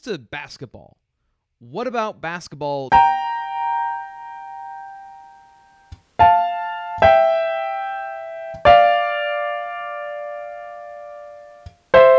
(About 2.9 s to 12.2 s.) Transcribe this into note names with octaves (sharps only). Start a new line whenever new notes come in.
G5 A#5
F5 A5
E5 G5
D5 F5
C5 E5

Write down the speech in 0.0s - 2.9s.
to basketball, what about basketball